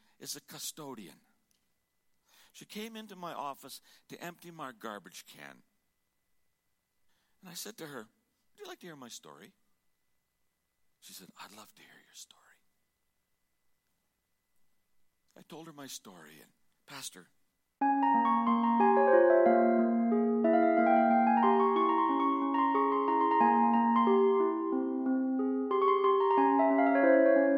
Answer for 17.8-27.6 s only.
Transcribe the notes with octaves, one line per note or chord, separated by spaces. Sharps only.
C#4 G#5
A#5
A#3
C#6
A#3 C6
A#5
G4 G#5
C#5
C5
F4 C#5
E5
A#3 F5
A#3
G#4
E4 E5
F5
E5
A#3 F5
G5
F5
A#3 G5
G#5
A#5
G4 C6
C#6
E4 C#6
A#5
C6
C#4
C#6
C#4
A#5
C6
G#4 C#6
C6
E4 A#5
C6
A#5
A#3 G#5
A#3 A#5
C6
G4
E4
C4
C4
G#4
G4 C6
C#6
C6
G4 C6
A#5
A#5
C#4 G#5
E5
C#4
F5
E5
C#5
E4 C5
C#5
C#4